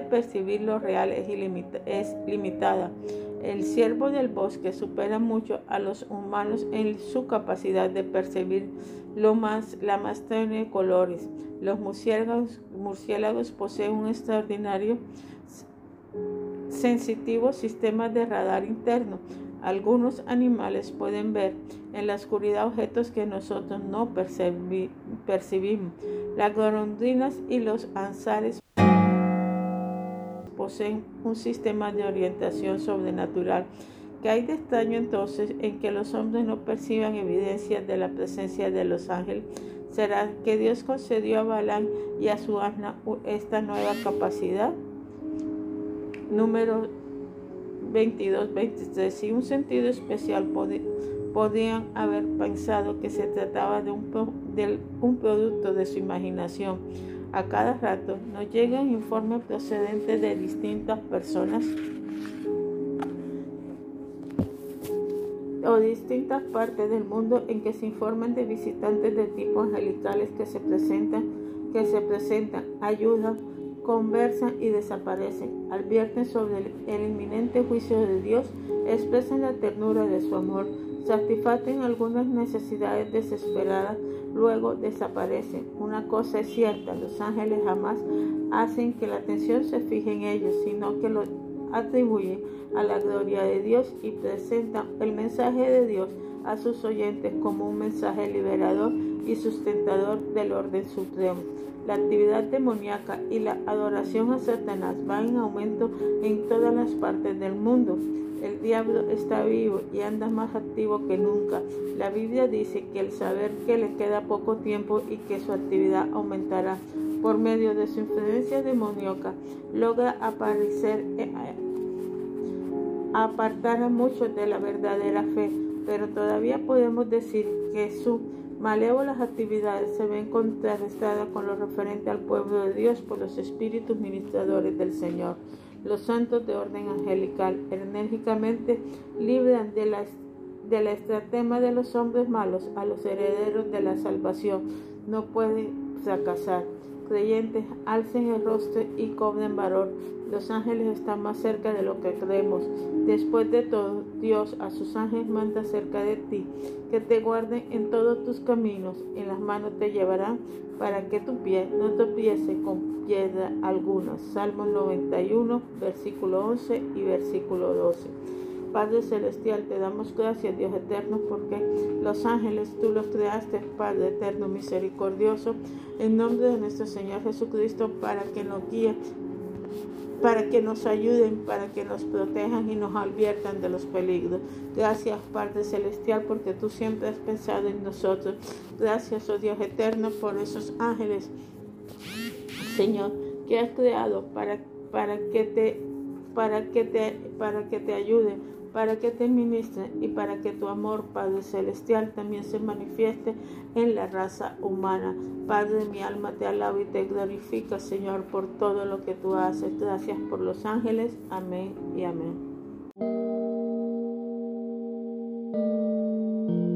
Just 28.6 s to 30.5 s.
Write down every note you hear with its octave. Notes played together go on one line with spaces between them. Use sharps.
G#2 F#3 A#3 D#5 F5 G#5